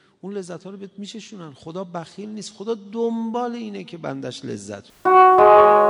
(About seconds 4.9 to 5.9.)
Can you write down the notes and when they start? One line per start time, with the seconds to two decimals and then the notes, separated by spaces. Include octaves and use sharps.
5.05 F#4
5.38 G#3
5.57 C#5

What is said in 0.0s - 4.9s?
اون لذت ها رو بهت میچشونن. خدا بخیل نیست. خدا دنبال اینه که بندش لذت